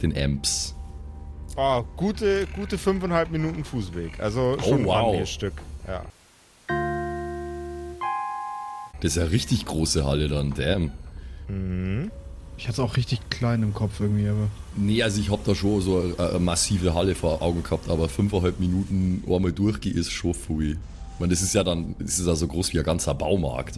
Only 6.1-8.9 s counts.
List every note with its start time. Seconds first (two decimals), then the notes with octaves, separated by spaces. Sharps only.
6.69 D2 F4 G6 A#6
8.01 G5 G#5 C6